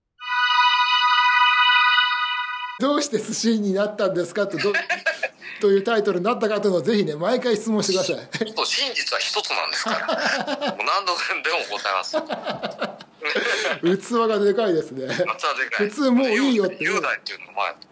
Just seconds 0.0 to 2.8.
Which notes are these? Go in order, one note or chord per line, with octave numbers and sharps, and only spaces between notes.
B5 D#6 F#6